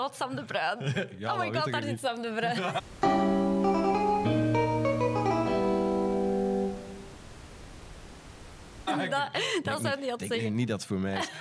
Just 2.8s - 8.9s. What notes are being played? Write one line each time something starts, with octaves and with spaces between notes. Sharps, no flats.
G3 C#4 E4 G4
G4
E4
G4
G#4
A#2 A#3 D#4
A#4
C#5
B4
G#4
G4
E4
G3 B3 E4